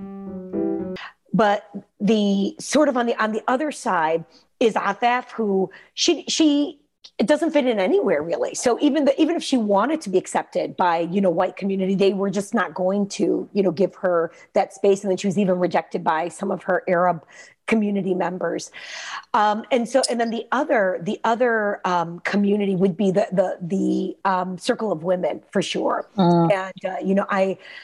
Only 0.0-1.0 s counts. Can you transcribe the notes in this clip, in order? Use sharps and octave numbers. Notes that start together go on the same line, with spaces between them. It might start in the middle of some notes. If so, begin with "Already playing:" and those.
Already playing: G3
F#3
E3 G3
F#3